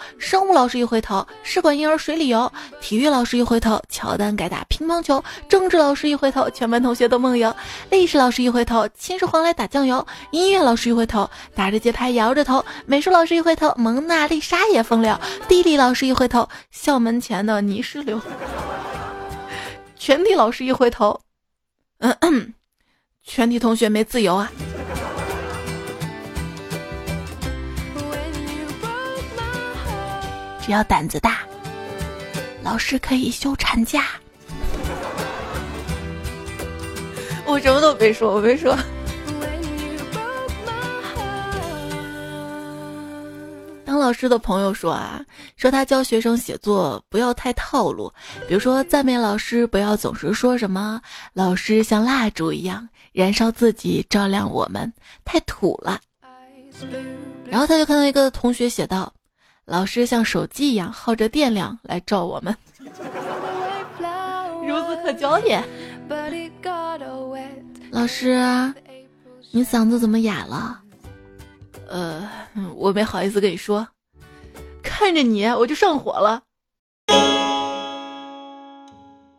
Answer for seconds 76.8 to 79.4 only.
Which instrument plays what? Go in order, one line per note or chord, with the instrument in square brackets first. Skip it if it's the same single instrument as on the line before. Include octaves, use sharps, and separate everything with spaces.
[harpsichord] C#4 E4 G#4